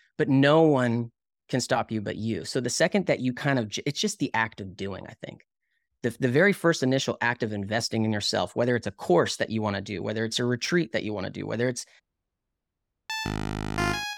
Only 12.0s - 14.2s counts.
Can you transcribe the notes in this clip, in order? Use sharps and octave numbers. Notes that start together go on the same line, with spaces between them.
A5
G#1
G#1 F4
G#5